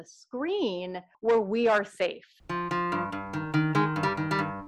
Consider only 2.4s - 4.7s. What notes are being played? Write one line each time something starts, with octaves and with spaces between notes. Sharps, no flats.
F3
F3
G2
G2
D#3
D#3
D#3 G#3
G2
G3
D#3
G3
G2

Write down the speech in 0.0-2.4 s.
screen where we are safe.